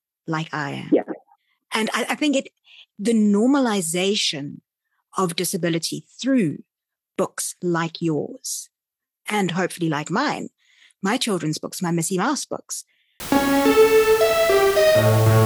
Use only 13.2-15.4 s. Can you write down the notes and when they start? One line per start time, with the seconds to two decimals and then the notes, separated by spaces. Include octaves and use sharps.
13.32 C#4
13.65 A4
14.21 E5
14.49 G4
14.76 D#5
14.95 A2
15.26 A2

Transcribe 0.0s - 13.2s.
like I am. Yeah. And I, I think it, the normalization of disability through books like yours and hopefully like mine, my children's books, my Missy Mouse books.